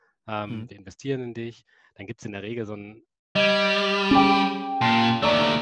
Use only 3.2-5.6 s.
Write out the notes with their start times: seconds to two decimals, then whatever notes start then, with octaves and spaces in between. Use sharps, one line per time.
3.36 G3 D#5 G#6
4.11 C#4 G4 G#4 G5 D6
4.81 A#2 A5 C6 C7
5.22 D#2 A3 D5 A#5 C#6 D6 E6